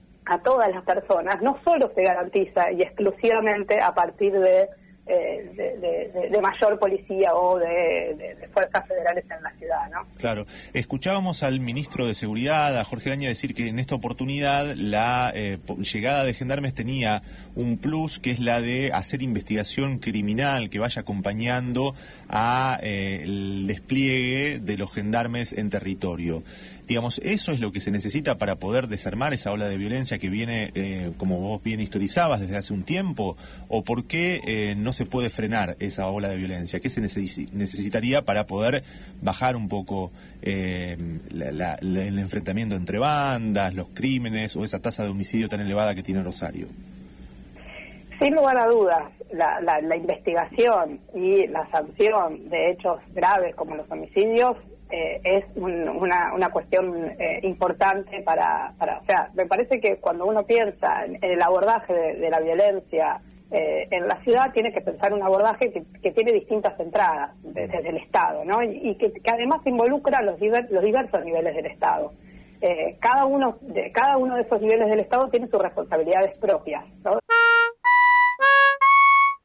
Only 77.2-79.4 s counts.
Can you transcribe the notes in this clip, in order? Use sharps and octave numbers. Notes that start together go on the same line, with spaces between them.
A#4
B5
C#5
C#6